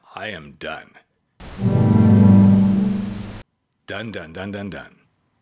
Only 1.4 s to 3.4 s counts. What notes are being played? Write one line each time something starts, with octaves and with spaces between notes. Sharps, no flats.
G#1 F2 B2 G3 A3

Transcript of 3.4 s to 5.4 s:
Done, done, done, done, done.